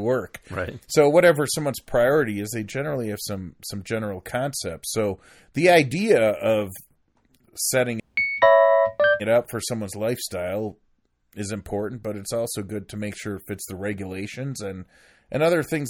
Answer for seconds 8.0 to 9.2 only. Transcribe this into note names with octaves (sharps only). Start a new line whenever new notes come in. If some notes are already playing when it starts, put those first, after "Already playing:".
C#7
C#5 E5 B5 A#6
D5 G6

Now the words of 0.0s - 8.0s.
work." Right. So, whatever someone's priority is, they generally have some some general concepts. So, the idea of setting